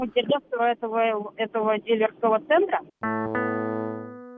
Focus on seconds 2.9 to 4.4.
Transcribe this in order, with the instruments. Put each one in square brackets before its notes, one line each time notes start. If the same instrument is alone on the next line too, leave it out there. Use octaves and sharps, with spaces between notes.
[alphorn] A2 [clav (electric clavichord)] A3
[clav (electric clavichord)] B3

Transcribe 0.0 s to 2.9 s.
этого, этого дилерского центра?